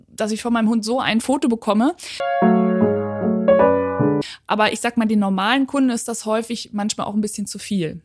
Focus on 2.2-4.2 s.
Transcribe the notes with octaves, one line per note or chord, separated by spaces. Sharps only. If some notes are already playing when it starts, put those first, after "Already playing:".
Already playing: C#5 F5
F#3 A3
G#2
F#3 A3
C#5
F#2 B4 D5
D3 G#3